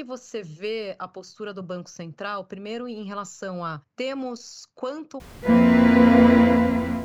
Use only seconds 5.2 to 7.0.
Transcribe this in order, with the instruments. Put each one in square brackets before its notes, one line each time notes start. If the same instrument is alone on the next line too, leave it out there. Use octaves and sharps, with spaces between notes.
[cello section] F2 A#3 C4 E4 B4 F5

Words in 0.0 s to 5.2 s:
você vê a postura do Banco Central, primeiro em relação a ter temos quanto